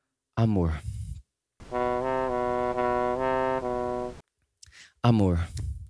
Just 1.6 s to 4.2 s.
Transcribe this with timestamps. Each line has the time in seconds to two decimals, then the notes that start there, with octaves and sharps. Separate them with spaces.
1.72 B2
2.02 C3
2.30 B2
2.74 B2
3.18 C3
3.62 B2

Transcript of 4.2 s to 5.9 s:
Amor.